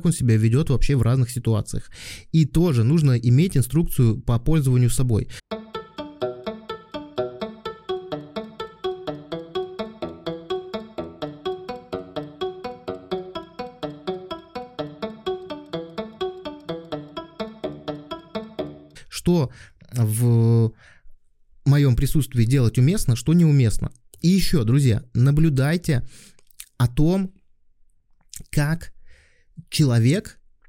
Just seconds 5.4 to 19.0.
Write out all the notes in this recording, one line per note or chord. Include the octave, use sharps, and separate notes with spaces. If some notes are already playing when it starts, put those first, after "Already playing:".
A3
A4
D4
B2
A3
A4
D4
B2
A3
A4
F#4
D3
A3
A4
F#4
D3
E3
F#4
A3
E2
E3
F#4
A3
E2
D3
F#4
B3
F#2
D3
F#4
B3
F#2
F#3
E4
B3
D3
F#3
E4
B3
D3
A3
F#4
D4
E3
A3
F#4
D4
E3
D3
E4
A3
D2
D3
E4
A3
D2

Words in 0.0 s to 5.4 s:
он себя ведет вообще в разных ситуациях. И тоже нужно иметь инструкцию по пользованию собой,